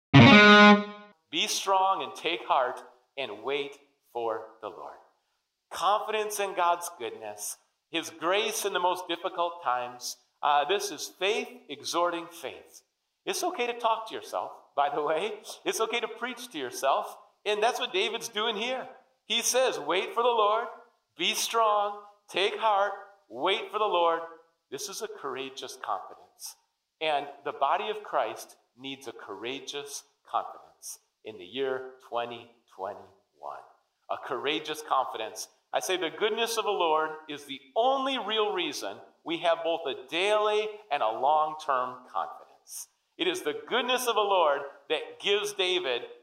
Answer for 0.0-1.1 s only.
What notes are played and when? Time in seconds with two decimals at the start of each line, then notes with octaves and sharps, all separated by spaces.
0.15 C#3
0.20 A#2
0.26 C#4
0.32 G#3